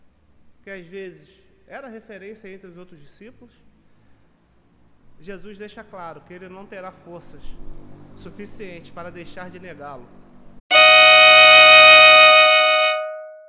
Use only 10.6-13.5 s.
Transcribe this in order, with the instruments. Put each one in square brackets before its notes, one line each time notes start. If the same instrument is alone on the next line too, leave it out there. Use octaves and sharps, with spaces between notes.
[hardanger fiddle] D#5 F#5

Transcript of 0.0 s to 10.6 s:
que às vezes era referência entre os outros discípulos, Jesus deixa claro que ele não terá forças suficientes para deixar de negá-lo.